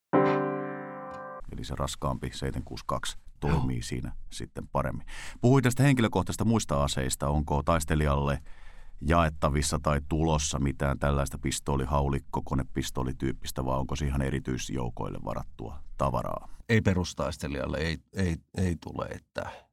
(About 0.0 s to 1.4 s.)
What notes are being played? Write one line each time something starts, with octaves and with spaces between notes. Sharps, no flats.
D3 G3 C4 G4